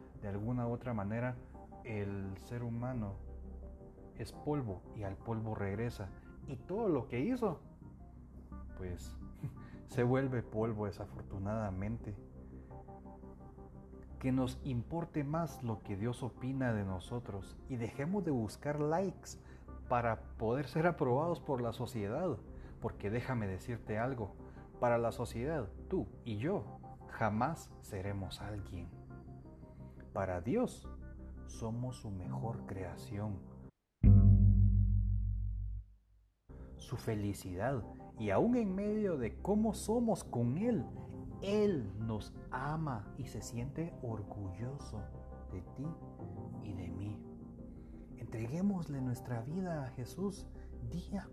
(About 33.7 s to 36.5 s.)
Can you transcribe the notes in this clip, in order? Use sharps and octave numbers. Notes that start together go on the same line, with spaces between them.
G#1 G2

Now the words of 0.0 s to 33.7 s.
de alguna u otra manera, el ser humano es polvo y al polvo regresa. Y todo lo que hizo, pues se vuelve polvo desafortunadamente. Que nos importe más lo que Dios opina de nosotros y dejemos de buscar likes para poder ser aprobados por la sociedad. Porque déjame decirte algo, para la sociedad, tú y yo jamás seremos alguien. Para Dios, somos su mejor creación